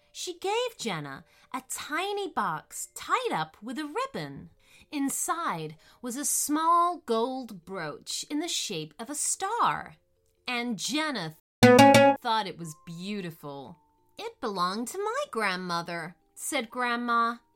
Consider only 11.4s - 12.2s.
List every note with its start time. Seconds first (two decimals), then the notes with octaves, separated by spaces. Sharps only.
11.63 B3
11.79 C#4
11.94 C#4